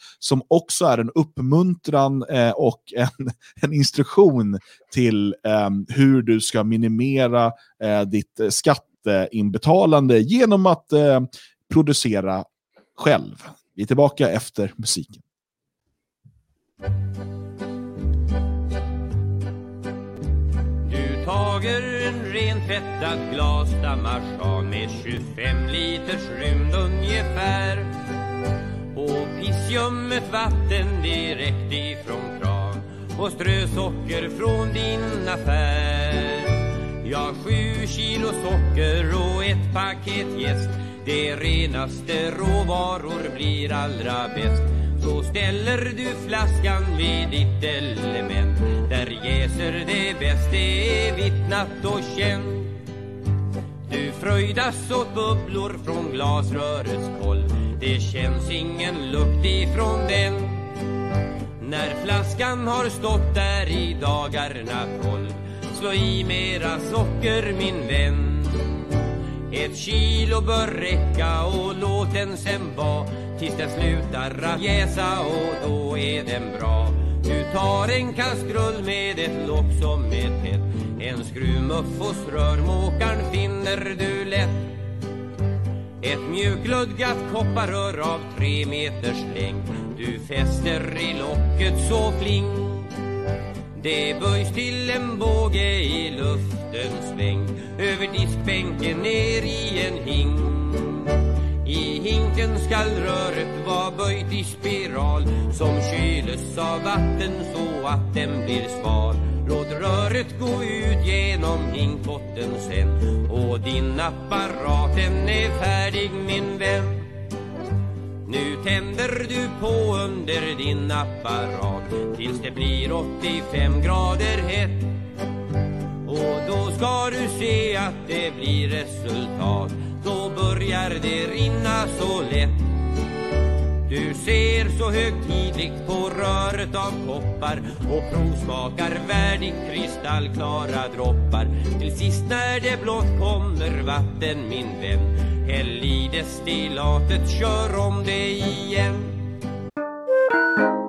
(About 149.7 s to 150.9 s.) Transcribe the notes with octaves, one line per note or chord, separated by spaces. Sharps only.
D4
C5
E4 A#4 F#6
G#3 C4 D#4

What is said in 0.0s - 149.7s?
som också är en uppmuntran eh, och en, en instruktion till eh, hur du ska minimera eh, ditt eh, skatteinbetalande genom att eh, producera själv. Vi är tillbaka efter musiken. Du tager en rentvättad glasdamarschan med 25 liters rymd ungefär och pissljummet vatten direkt ifrån kran och strösocker från din affär. Ja, sju kilo socker och ett paket jäst. Det renaste råvaror blir allra bäst. Så ställer du flaskan vid ditt element. Där jäser det bäst, det är vittnat och känt. Du fröjdas åt bubblor från glasrörets koll. Det känns ingen lukt ifrån den. När flaskan har stått där i dagarna tolv. Slå i mera socker min vän Ett kilo bör räcka och låt den sen vara tills den slutar att jäsa och då är den bra. Du tar en kastrull med ett lock som är tätt. En skruvmuff hos rörmokaren finner du lätt. Ett mjukludgat kopparrör av tre meters längd. Du fäster i locket så flink det böjs till en båge i luftens sväng över diskbänken ner i en hink. I hinken skall röret vara böjt i spiral som kyles av vatten så att den blir sval. Låt röret gå ut genom hinkbotten sen och din apparat den är färdig min vän. Nu tänder du på under din apparat tills det blir 85 grader hett. Och då ska du se att det blir resultat då börjar det rinna så lätt du ser så högtidligt på röret av koppar och provsmakar värdigt kristallklara droppar. Till sist när det blott kommer vatten min vän Häll i destillatet, kör om det igen.